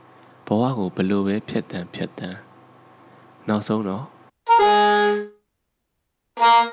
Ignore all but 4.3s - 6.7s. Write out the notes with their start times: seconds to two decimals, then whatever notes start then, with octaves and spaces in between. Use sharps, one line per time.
4.49 A#4
4.59 G#3 G#4
6.40 A#3 A#4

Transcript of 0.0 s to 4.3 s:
ဘဝကိုဘယ်လိုပဲဖျက်ဆီးဖျက်ဆီးနောက်ဆုံးတော့